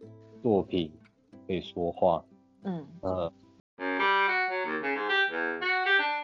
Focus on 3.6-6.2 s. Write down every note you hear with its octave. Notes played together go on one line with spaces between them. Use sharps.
F#2
G3
F#4
F#3
D#2
C#3
G#2
G4
E2
F#4
G4
D4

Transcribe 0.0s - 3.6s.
作品可以说话？嗯呃，